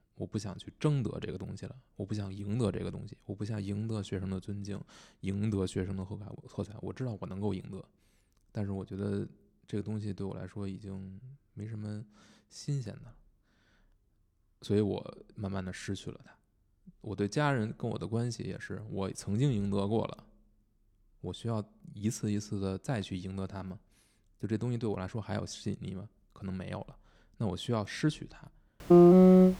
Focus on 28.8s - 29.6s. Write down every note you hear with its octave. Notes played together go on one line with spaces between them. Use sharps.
F3
F#3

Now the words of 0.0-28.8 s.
我不想去争得这个东西了，我不想赢得这个东西，我不想赢得学生的尊敬，赢得学生的喝彩喝彩。我知道我能够赢得，但是我觉得这个东西对我来说已经没什么新鲜的，所以我慢慢的失去了它。我对家人跟我的关系也是，我曾经赢得过了，我需要一次一次的再去赢得它吗。就这东西对我来说还有吸引力吗？可能没有了。那我需要失去它。